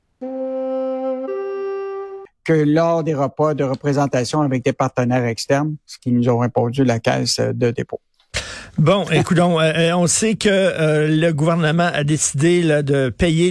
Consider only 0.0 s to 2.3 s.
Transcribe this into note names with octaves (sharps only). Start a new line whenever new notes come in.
C4
G4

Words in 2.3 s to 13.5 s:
que lors des repas de représentation avec des partenaires externes, ce qui nous ont répondu la caisse de dépôt. Bon, écoutons, euh, euh, on sait que euh, le gouvernement a décidé là, de payer